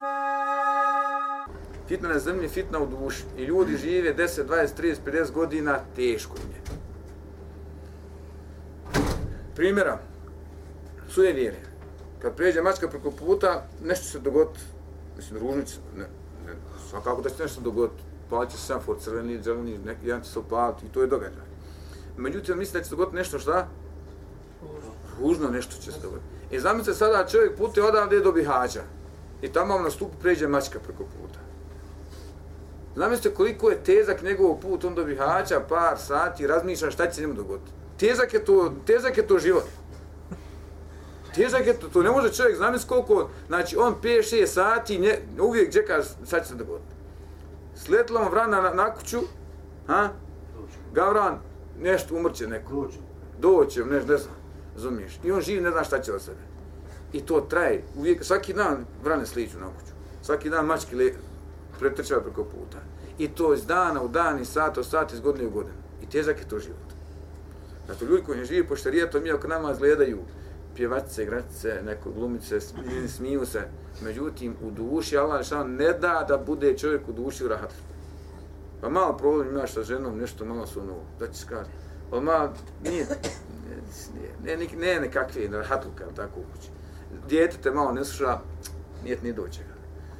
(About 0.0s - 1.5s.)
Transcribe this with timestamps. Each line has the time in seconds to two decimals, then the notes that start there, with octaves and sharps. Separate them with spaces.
0.01 C#4 G#5 D#6 G#6